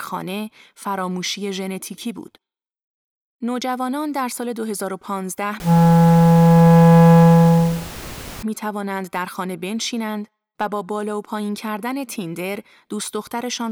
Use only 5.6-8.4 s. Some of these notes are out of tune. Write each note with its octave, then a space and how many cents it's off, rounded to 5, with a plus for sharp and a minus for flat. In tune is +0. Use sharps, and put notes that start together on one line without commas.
E3 +25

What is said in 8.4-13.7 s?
می توانند در خانه بنشینند و با بالا و پایین کردن تیندر دوست دخترشان